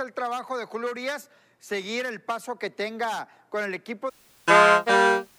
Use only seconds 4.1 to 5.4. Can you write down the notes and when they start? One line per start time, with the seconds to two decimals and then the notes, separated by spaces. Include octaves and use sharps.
4.47 F3 G#3
4.87 G3 A#3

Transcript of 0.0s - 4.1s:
el trabajo de Julio Urias, seguir el paso que tenga con el equipo